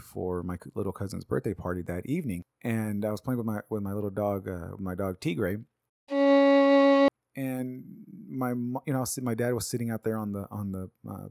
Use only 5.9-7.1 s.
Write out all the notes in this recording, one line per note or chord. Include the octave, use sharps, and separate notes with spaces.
C#4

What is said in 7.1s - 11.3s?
and my you know my dad was sitting out there on the on the uh,